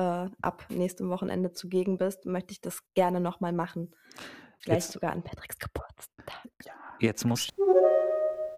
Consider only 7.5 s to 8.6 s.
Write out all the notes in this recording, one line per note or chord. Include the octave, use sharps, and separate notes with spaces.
G4
F#4
C#5
D#5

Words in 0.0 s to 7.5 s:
äh, ab nächstem Wochenende zugegen bist, möchte ich das gerne nochmal machen. Vielleicht Jetzt- sogar an Patricks Geburtstag. Jetzt musst